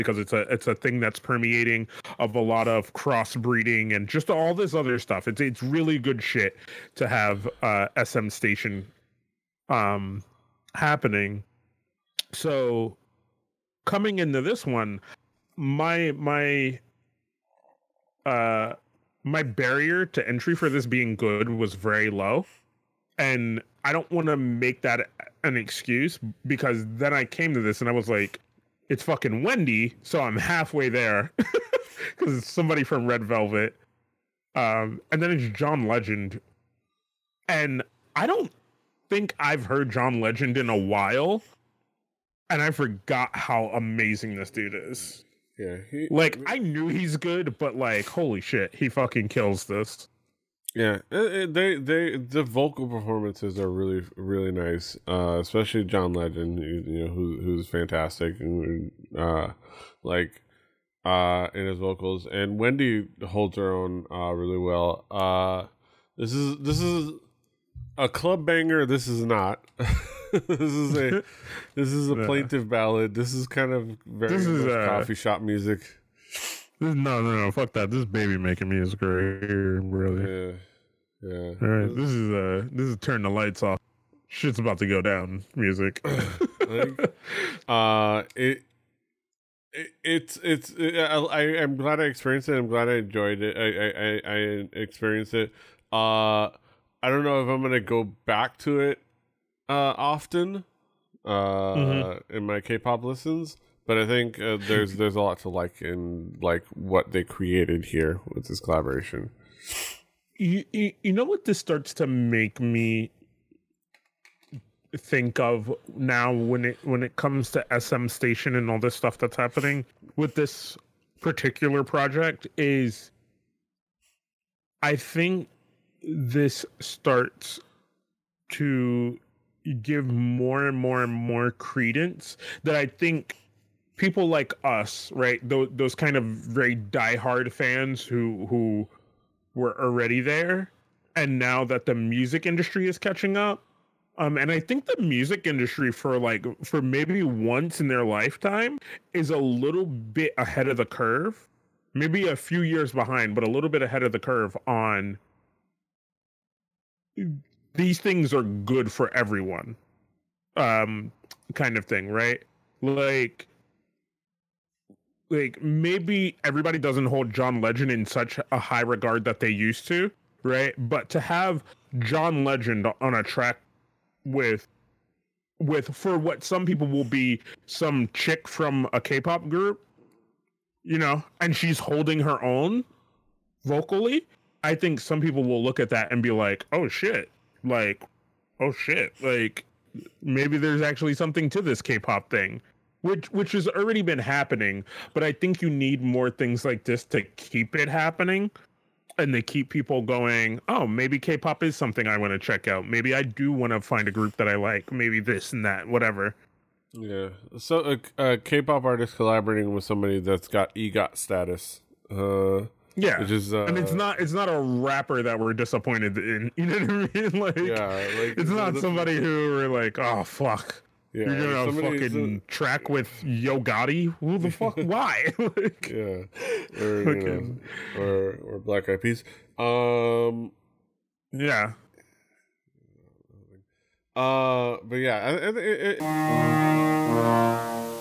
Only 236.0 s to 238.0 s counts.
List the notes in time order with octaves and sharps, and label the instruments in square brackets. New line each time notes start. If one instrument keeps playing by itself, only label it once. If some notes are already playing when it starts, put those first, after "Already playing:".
Already playing: [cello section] D#3
[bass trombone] A#2
A#2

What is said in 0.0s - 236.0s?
because it's a it's a thing that's permeating of a lot of crossbreeding and just all this other stuff. It's it's really good shit to have uh, SM station um happening. So coming into this one, my my uh my barrier to entry for this being good was very low and I don't want to make that an excuse because then I came to this and I was like, it's fucking Wendy, so I'm halfway there because it's somebody from Red Velvet. Um, and then it's John Legend, and I don't think I've heard John Legend in a while, and I forgot how amazing this dude is. Yeah, he, like I knew he's good, but like, holy shit, he fucking kills this. Yeah, they they the vocal performances are really really nice, uh, especially John Legend, you know, who who's fantastic and uh, like uh, in his vocals, and Wendy holds her own uh, really well. Uh, this is this is a club banger. This is not. this is a this is a plaintive ballad. This is kind of very this is, uh, coffee shop music. This, no, no, no, fuck that. This baby making music right here, really. Yeah, yeah. All right, this is uh, this is turn the lights off. Shit's about to go down. Music. uh, it, it it's it's it, I I'm glad I experienced it. I'm glad I enjoyed it. I I I, I experienced it. Uh, I don't know if I'm gonna go back to it uh often uh mm-hmm. in my K-pop listens but I think uh, there's there's a lot to like in like what they created here with this collaboration. you, you, you know what this starts to make me think of now when it when it comes to SM Station and all this stuff that's happening with this particular project is I think this starts to give more and more and more credence that I think people like us, right? Those those kind of very diehard fans who who were already there, and now that the music industry is catching up, um, and I think the music industry for like for maybe once in their lifetime is a little bit ahead of the curve, maybe a few years behind, but a little bit ahead of the curve on these things are good for everyone um kind of thing right like like maybe everybody doesn't hold john legend in such a high regard that they used to right? But to have john legend on a track with with for what some people will be some chick from a k-pop group you know and she's holding her own vocally i think some people will look at that and be like oh shit. Like oh shit. Like maybe there's actually something to this k-pop thing which which has already been happening but i think you need more things like this to keep it happening and they keep people going oh maybe k-pop is something i want to check out. Maybe i do want to find a group that i like. Maybe this and that whatever. Yeah. So a, a K-pop artist collaborating with somebody that's got EGOT status. Uh, yeah. which is uh, and it's not it's not a rapper that we're disappointed in you know what i mean? Like yeah, like it's not the- somebody who we're like oh fuck Yeah, you're gonna somebody- fucking track with Yo Gotti? Who the fuck? Why? like, yeah, or you know, or or Black Eyed Peas. Um, yeah, uh, but yeah, it, it-